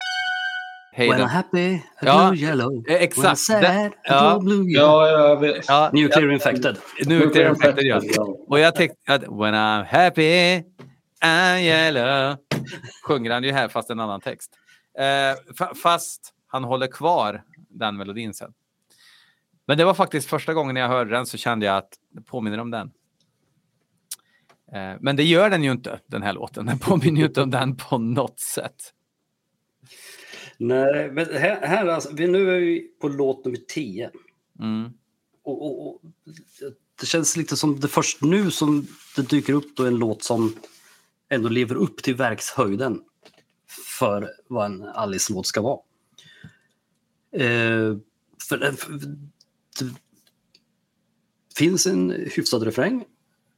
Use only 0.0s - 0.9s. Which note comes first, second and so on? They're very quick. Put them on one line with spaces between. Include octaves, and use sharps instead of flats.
F#5 G6 F#6